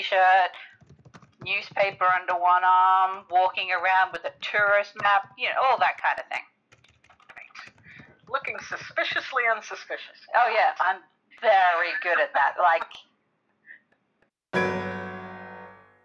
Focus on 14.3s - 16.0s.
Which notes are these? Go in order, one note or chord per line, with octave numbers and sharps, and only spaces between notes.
G1 F#3 B4 G#6 D7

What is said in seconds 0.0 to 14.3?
shirt, newspaper under one arm, walking around with a tourist map, you know, all that kind of thing. Looking suspiciously unsuspicious. Oh, yeah, I'm very good at that. Like,